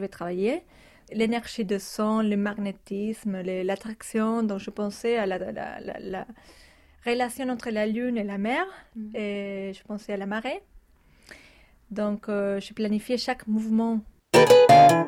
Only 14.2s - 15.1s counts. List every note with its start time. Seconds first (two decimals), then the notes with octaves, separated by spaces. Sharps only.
14.34 D#3 A#3 G4 A4 B4
14.47 G#4 B4
14.69 D#2 B2 D3 F5 G#5
14.89 E3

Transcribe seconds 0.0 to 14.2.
vais travailler. L'énergie de son, le magnétisme, l'attraction dont je pensais à la, la, la, relation entre la lune et la mer, mm. et je pensais à la marée. Donc, euh, je planifiais chaque mouvement